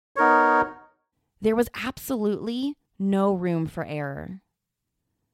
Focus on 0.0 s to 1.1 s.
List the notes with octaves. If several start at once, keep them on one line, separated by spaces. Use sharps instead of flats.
B3 D#4 A#4 C#5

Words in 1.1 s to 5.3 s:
there was absolutely no room for error.